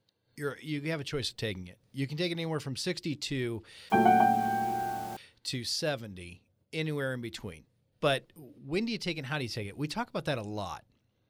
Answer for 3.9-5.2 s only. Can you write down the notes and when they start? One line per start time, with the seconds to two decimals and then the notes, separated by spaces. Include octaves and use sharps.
3.91 A#2 F#3 A3 G5
4.05 F#5
4.20 G5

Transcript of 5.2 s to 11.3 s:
to 70, anywhere in between. But when do you take it and how do you take it? We talk about that a lot.